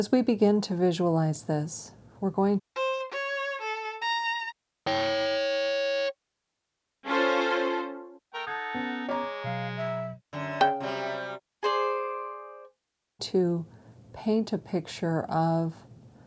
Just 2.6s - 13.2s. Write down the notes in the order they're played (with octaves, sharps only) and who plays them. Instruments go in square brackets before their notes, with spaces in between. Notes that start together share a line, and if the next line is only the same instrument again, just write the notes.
[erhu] C5
C#5
A4
A#5
[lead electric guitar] C#5 G5
[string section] C#4 F4 A4 C5
[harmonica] A3 A#4 G5
[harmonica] D#4 F#5 A5 [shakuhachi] A4 [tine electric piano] D#6 G6 G#6
[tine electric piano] B3 C#4
[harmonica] G#3 [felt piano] C#5 A#5 [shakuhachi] D6
[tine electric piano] B2 F#3 [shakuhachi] F5
[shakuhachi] E5
[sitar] F#2 D3
[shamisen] C#3 G5
[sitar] C3 F#3 G3
[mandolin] G#4 C5 D5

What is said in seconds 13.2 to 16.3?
to paint a picture of